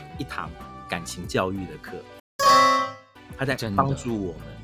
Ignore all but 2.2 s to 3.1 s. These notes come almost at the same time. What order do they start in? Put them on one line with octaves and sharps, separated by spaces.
C#5 D#5 C4 E5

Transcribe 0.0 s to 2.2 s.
一堂。感情教育的课，